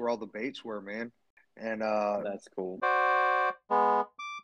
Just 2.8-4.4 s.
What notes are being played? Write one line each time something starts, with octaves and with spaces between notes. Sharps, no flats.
F#4 C5 D5
G#3 B3
D6